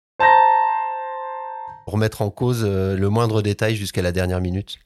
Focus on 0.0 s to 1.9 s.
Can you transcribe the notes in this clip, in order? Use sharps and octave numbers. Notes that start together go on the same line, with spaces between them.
C5 A5 A#5 G6 A#6